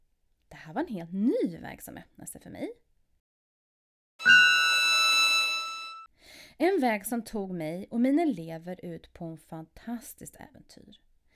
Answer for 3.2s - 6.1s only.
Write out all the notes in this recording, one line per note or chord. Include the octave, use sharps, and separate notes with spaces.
E6 F#6 G6 F7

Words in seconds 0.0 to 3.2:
Det här var en helt ny väg som öppnade sig för mig.